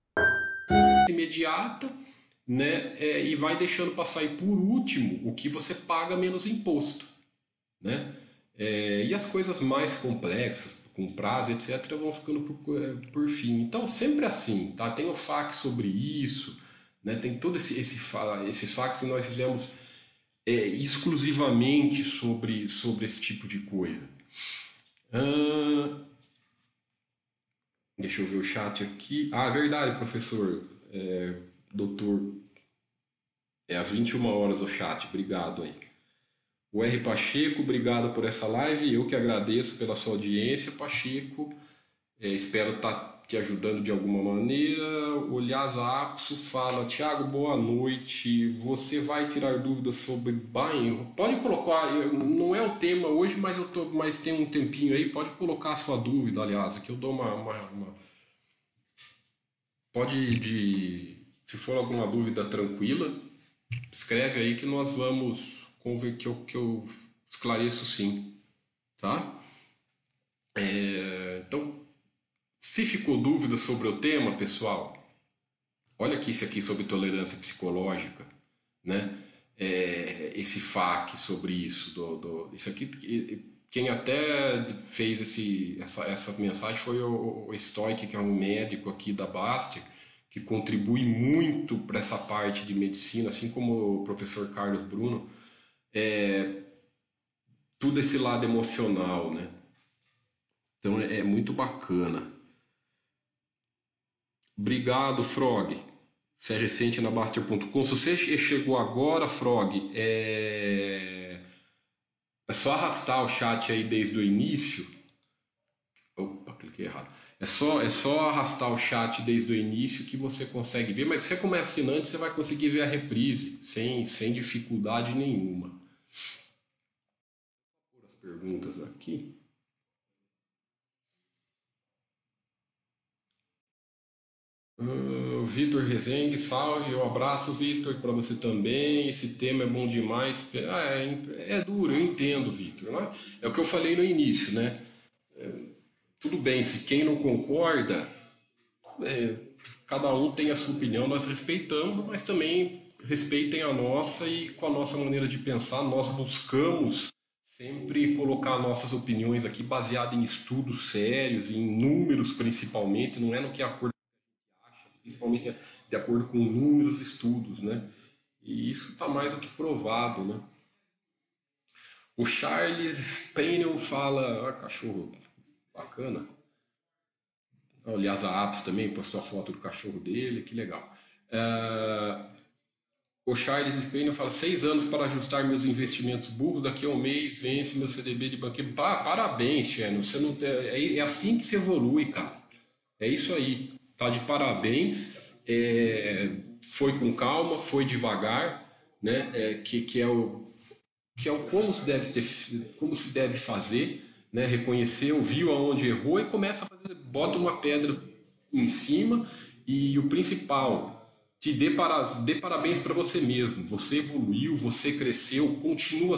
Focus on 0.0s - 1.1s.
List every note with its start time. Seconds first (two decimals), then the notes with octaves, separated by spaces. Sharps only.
0.17 G6
0.70 C#2 F#5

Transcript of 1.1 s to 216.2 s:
imediata né? É, e vai deixando para sair por último o que você paga menos imposto, né? É, e as coisas mais complexas, com prazo, etc., vão ficando por, é, por fim. Então, sempre assim, tá? Tem o FAQ sobre isso, né? tem todo esse, esse esses FAQs que nós fizemos é, exclusivamente sobre, sobre esse tipo de coisa. deixa eu ver o chat aqui. Ah, verdade, professor. É, doutor. É às 21 horas o chat, obrigado aí. O R. Pacheco, obrigado por essa live. Eu que agradeço pela sua audiência, Pacheco. É, espero estar tá te ajudando de alguma maneira. O Lhasa fala: Tiago, boa noite. Você vai tirar dúvidas sobre banho? Pode colocar, não é o tema hoje, mas, eu tô, mas tem um tempinho aí. Pode colocar a sua dúvida, aliás, que eu dou uma. uma, uma... Pode de se for alguma dúvida tranquila, escreve aí que nós vamos conver que eu, que eu esclareço sim, tá? É, então, se ficou dúvida sobre o tema, pessoal, olha aqui esse aqui sobre tolerância psicológica, né? É, esse FAQ sobre isso, do, do, isso aqui, quem até fez esse, essa, essa mensagem foi o, o Stoic, que é um médico aqui da Bastia, que contribui muito para essa parte de medicina, assim como o professor Carlos Bruno, é tudo esse lado emocional, né? Então é, é muito bacana. Obrigado, Frog. Você é recente na Baster.com. Se você chegou agora, Frog, é... é só arrastar o chat aí desde o início. Opa, cliquei errado é só, é só arrastar o chat desde o início que você consegue ver, mas se você como é assinante, você vai conseguir ver a reprise sem, sem dificuldade nenhuma. Vou pôr as perguntas aqui. Uh, Vitor Rezende, salve, um abraço, Vitor, para você também. Esse tema é bom demais. Ah, é, é duro, eu entendo, Vitor. É? é o que eu falei no início, né? É, tudo bem, se quem não concorda, é, cada um tem a sua opinião, nós respeitamos, mas também respeitem a nossa e com a nossa maneira de pensar, nós buscamos sempre colocar nossas opiniões aqui baseadas em estudos sérios, em números principalmente, não é no que a gente acha, principalmente de acordo com números, estudos, né? E isso está mais do que provado, né? O Charles Payne fala, ah, cachorro, bacana. Aliás, a Apps também postou a foto do cachorro dele, que legal. Uh, o Charles Spain fala: seis anos para ajustar meus investimentos burros, daqui a um mês vence meu CDB de banqueiro. Pa parabéns, Cheno. Você não tem, é, é, assim que se evolui, cara. É isso aí. Tá de parabéns. É, foi com calma, foi devagar, né? É, que, que é o que é o como se deve ter, como se deve fazer né, reconheceu, viu aonde errou e começa a fazer, bota uma pedra em cima e o principal, te dê, para, dê parabéns para você mesmo. Você evoluiu, você cresceu, continua